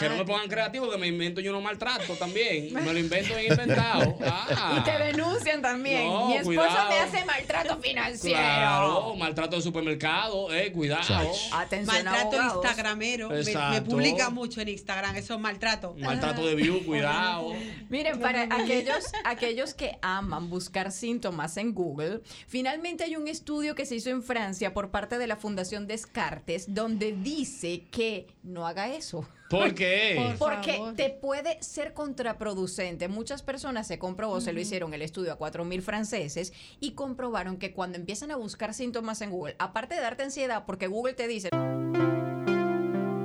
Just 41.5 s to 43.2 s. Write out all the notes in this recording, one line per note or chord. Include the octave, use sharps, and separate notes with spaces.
C3 E4
F4
C3 E4
G3 F4
G3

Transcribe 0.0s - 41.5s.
Que no me pongan creativo, que me invento yo unos maltratos también. Me lo invento bien inventado. Ah. Y te denuncian también. No, Mi esposa cuidado. me hace maltrato financiero. Claro, maltrato de supermercado, eh, cuidado. Atención, Maltrato abogados. instagramero. Me, publica mucho en Instagram. Eso es maltrato. Maltrato de view, cuidado. Miren, para aquellos, aquellos que aman buscar síntomas en Google, finalmente hay un estudio que se hizo en Francia por parte de la Fundación Descartes donde dice que no haga eso. ¿Por qué? Porque te puede ser contraproducente. Muchas personas se comprobó, se lo hicieron el estudio a 4.000 franceses y comprobaron que cuando empiezan a buscar síntomas en Google, aparte de darte ansiedad, porque Google te dice,